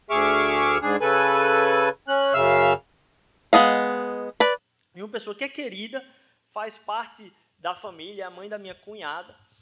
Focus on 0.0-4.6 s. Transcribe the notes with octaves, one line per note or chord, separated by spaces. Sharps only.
D2 G#4 E5 C#6 D6 F6
G#2 D4 G#4
C#3 A4 B4 G#5
C#4 F#6
F#2 C#3 E5 F5 E6 F6
G#3 B3 D#5 F5
B4 D5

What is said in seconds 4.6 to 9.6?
de uma pessoa que é querida, faz parte da família, é a mãe da minha cunhada.